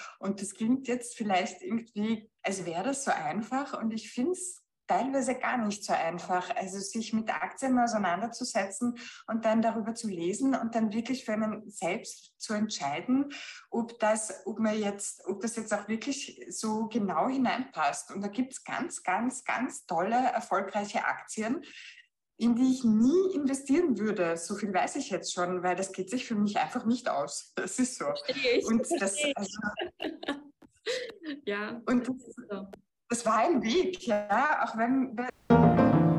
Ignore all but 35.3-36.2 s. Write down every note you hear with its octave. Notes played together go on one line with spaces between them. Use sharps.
E2 A#3 A#4
A#1
A2 C4 D4
D3 E3